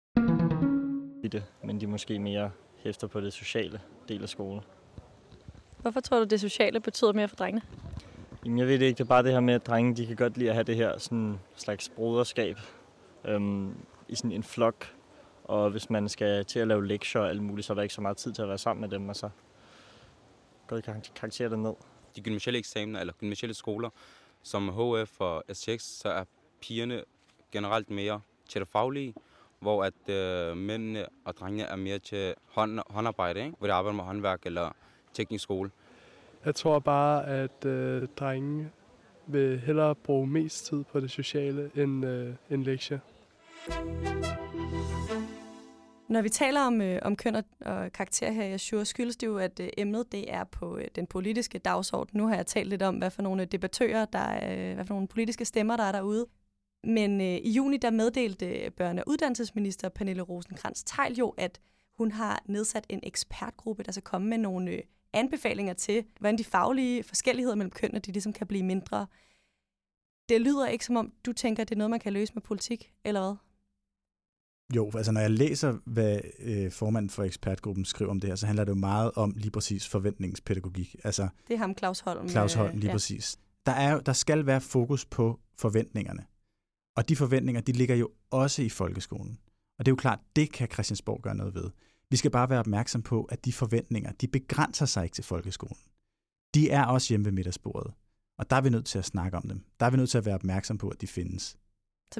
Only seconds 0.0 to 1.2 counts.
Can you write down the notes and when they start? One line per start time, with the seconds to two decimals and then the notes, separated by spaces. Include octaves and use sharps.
0.17 A#3
0.28 E3
0.39 E3
0.51 D#3
0.62 C#4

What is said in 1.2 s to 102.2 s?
i det, men de måske mere hæfter på det sociale del af skolen. Hvorfor tror du, det sociale betyder mere for drengene? Jamen, jeg ved det ikke. Det er bare det her med, at drenge de kan godt lide at have det her sådan slags broderskab øhm, i sådan en flok. Og hvis man skal til at lave lektier og alt muligt, så er der ikke så meget tid til at være sammen med dem, og så går det karakterer ned. De gymnasielle eksamener eller gymnasielle skoler, som HF og STX, så er pigerne generelt mere til det faglige, hvor at øh, mændene og drengene er mere til hånd, håndarbejde, ikke? hvor de arbejder med håndværk eller teknisk skole. Jeg tror bare, at øh, drenge vil hellere bruge mest tid på det sociale end, øh, end lektier. Når vi taler om, øh, om køn og, og karakter her i Azure, skyldes det jo, at øh, emnet det er på øh, den politiske dagsorden. Nu har jeg talt lidt om, hvad for nogle debattører, der er, øh, hvad for nogle politiske stemmer, der er derude. Men øh, i juni der meddelte børne- og uddannelsesminister Pernille rosenkrantz teil jo, at hun har nedsat en ekspertgruppe, der skal komme med nogle øh, anbefalinger til, hvordan de faglige forskelligheder mellem kønnene, de ligesom kan blive mindre. Det lyder ikke som om, du tænker, det er noget, man kan løse med politik, eller hvad? Jo, altså når jeg læser, hvad øh, formanden for ekspertgruppen skriver om det her, så handler det jo meget om lige præcis forventningspædagogik. Altså, det er ham, Claus Holm. Claus Holm, lige ja. præcis. Der, er, der skal være fokus på forventningerne. Og de forventninger, de ligger jo også i folkeskolen. Og det er jo klart, det kan Christiansborg gøre noget ved. Vi skal bare være opmærksom på, at de forventninger, de begrænser sig ikke til folkeskolen. De er også hjemme ved middagsbordet. Og der er vi nødt til at snakke om dem. Der er vi nødt til at være opmærksom på, at de findes. Så